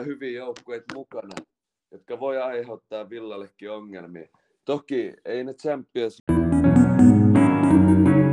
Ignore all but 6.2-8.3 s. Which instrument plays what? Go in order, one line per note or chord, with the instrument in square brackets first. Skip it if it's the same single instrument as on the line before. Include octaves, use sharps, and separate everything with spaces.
[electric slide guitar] E2 [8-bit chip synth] E4
[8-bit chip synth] C#4
[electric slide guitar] B2 F#3 C#4
[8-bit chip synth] B3
[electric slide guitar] G#2 [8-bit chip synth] B3
[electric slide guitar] D#3 F#3 A#3 E4 [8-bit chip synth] C#4
[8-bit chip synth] C#4
[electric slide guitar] F#2 [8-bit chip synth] D#4
[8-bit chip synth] D#4
[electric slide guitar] C#3 F#3 C#4 [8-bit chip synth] D#4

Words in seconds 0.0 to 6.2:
hyviä joukkueita mukana, jotka voi aiheuttaa Villallekin ongelmia. Toki ei ne Champions